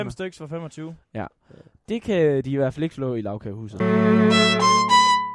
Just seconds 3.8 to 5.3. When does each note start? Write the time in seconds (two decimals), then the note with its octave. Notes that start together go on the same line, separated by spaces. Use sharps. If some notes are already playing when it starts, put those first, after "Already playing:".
Already playing: A2 F#3 A3
4.31 E5
4.60 C6
4.90 B5